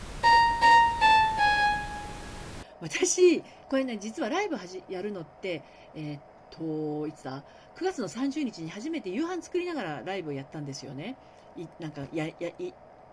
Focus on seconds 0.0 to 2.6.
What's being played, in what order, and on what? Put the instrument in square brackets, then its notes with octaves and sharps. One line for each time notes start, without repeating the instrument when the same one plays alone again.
[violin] A#5
A#5
A5
G#5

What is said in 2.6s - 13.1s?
私これね実はライブはじやるのってえー、っ と、いつだ ?9 月の30日に初めて夕飯作りながらライブをやったんですよね。いなんか、や、や、い、